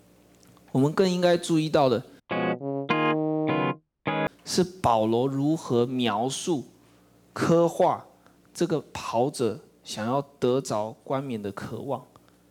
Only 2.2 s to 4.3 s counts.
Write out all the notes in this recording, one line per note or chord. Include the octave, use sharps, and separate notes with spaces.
B2 F3 G#3 C#4 F#4
C#3
D#3 A#3 F4 G#4
C#3 F#3 B3 F4
D#3 G#3 C#4 G#4 B4